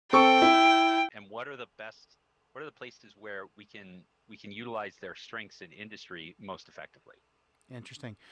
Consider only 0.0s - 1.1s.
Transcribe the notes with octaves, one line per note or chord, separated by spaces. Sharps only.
C4 A4 G5 C#6
E4